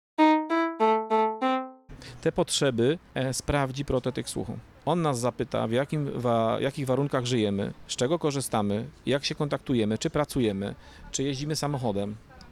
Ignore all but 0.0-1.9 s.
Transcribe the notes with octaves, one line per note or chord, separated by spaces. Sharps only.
D#4
E4
A3
A3
C4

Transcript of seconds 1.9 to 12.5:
te potrzeby e, sprawdzi protetyk słuchu. On nas zapyta, w jakim, jakich warunkach żyjemy, z czego korzystamy, jak się kontaktujemy, czy pracujemy, czy jeździmy samochodem,